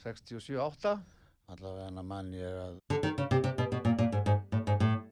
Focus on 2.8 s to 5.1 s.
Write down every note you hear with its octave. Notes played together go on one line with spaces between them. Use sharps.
D3
D#3
C#3
C3
C3
B2
B2
A#2
A#2
G#2
G#2
A2
G#2
A2